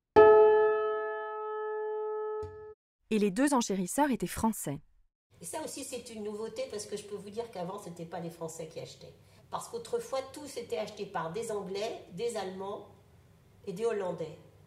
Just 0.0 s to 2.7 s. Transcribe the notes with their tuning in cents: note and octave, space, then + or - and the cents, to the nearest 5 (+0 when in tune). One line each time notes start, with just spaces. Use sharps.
A4 -45 E5 +0